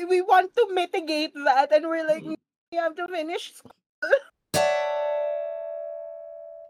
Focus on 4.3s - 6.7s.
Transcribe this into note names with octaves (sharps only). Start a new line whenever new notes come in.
C#5 D5 E5 F#5 G#5 A5